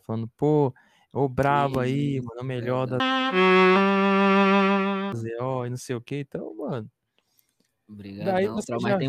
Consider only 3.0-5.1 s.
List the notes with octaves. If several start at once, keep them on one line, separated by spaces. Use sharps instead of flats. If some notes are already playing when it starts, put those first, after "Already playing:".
Already playing: C4
F#3
G3